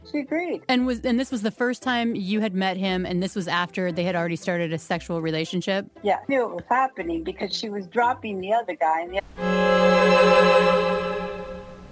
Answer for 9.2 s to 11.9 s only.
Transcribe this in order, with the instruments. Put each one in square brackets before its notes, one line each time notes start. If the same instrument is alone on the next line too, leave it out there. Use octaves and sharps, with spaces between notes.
[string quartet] F#3 G#4 C5 D5 E6